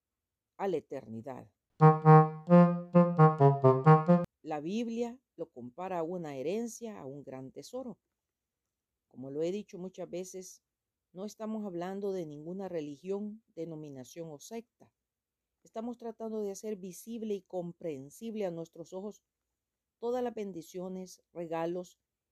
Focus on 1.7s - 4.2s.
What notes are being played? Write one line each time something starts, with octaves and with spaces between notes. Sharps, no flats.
D#3
D#3
F3
F3
D#3
C#3
C3
D#3
F3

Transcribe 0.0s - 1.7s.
a la eternidad.